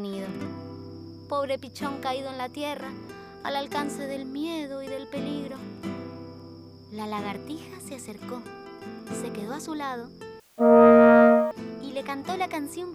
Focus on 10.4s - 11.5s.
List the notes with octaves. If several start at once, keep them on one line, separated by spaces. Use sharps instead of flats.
A#3 D#5